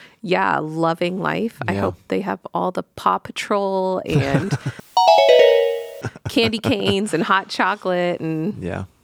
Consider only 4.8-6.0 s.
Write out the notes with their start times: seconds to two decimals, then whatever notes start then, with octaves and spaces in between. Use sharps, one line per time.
4.97 F#5 A#5
5.08 E5 G#5
5.18 C#5 E5
5.29 B4 D#5
5.39 A#4 C#5